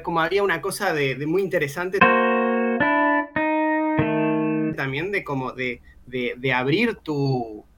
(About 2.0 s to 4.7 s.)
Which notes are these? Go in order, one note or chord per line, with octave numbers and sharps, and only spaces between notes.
A#3 F#4 C5
D4 E4
D#4
D#3 A3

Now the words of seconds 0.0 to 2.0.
como había una cosa de, muy interesante